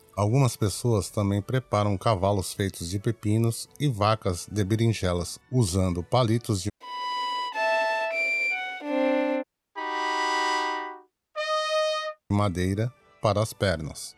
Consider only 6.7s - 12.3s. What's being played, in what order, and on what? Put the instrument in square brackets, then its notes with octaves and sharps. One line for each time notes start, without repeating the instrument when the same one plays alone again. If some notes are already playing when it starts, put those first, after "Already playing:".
[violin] B5
E5 A5
D7
F#5
C4 D4
[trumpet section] D#4 F#4 G4 B5
D#5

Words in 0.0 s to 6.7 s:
Algumas pessoas também preparam cavalos feitos de pepinos e vacas de berinjelas, usando palitos de